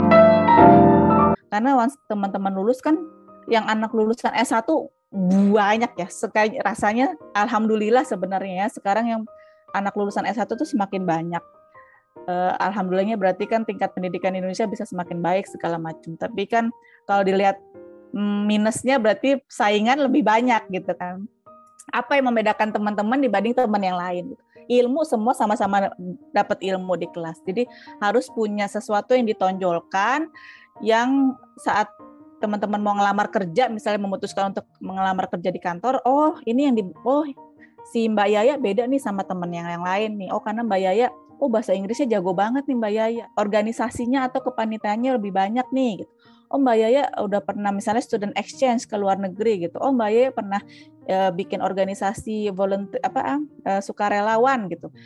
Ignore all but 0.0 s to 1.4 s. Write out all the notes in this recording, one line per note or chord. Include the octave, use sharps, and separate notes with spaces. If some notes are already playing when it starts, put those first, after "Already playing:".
Already playing: G2 F3 A3
E5
A#5
F1 E2 C3 G3 D4 F5 A5
E6
D6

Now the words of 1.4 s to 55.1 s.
Karena teman-teman lulus kan yang anak lulusan S1 banyak ya. Sekali rasanya alhamdulillah sebenarnya ya sekarang yang anak lulusan S1 tuh semakin banyak. Uh, alhamdulillahnya berarti kan tingkat pendidikan Indonesia bisa semakin baik segala macam. Tapi kan kalau dilihat minusnya berarti saingan lebih banyak gitu kan. Apa yang membedakan teman-teman dibanding teman yang lain? Ilmu semua sama-sama dapat ilmu di kelas. Jadi harus punya sesuatu yang ditonjolkan yang saat teman-teman mau ngelamar kerja misalnya memutuskan untuk mengelamar kerja di kantor, oh ini yang di oh si Mbak Yaya beda nih sama teman yang yang lain nih. Oh karena Mbak Yaya oh bahasa Inggrisnya jago banget nih Mbak Yaya. Organisasinya atau kepanitiaannya lebih banyak nih gitu oh Mbak Yaya udah pernah misalnya student exchange ke luar negeri gitu. Oh Mbak Yaya pernah uh, bikin organisasi volunteer apa uh, sukarelawan gitu.